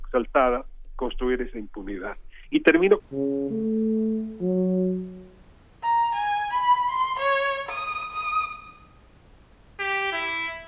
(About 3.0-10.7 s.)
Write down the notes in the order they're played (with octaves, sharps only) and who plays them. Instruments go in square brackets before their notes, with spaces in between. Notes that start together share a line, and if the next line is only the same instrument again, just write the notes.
[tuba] C#3
A3
F#3
[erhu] A#5
G#5
B5
C6
C#5
D#6
D#6
[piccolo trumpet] G4
E4